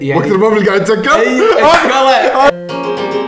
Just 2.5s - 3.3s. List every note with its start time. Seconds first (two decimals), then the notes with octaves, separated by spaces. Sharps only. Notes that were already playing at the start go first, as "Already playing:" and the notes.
Already playing: F3
2.69 A#3 C#4
2.83 G#3 C4
2.97 G3 A#3
3.11 G#3 C4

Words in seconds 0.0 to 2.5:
يعني وقت الباب اللي قاعد يتسكر؟ أي أشكاله